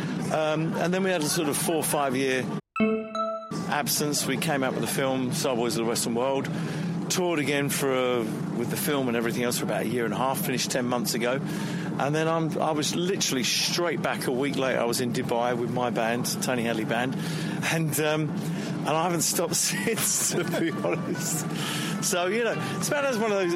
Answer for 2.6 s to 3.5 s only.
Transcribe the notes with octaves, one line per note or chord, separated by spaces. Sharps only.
A3 E6
E5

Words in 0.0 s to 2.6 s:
Um, and then we had a sort of four or five year